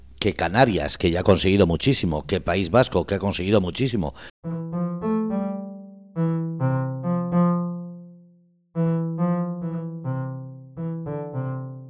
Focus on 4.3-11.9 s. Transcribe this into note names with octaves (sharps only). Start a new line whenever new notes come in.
E3
F3
A3
G3
E3
C3
F3
F3
E3
F3
E3
C3
E3
D3
C3